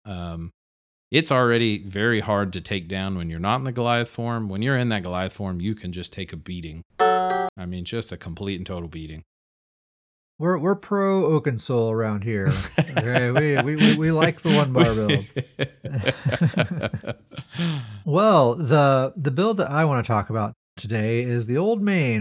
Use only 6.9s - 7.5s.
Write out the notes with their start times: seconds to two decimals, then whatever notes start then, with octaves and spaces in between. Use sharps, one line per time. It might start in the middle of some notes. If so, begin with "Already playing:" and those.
7.00 F#3 A4
7.30 G4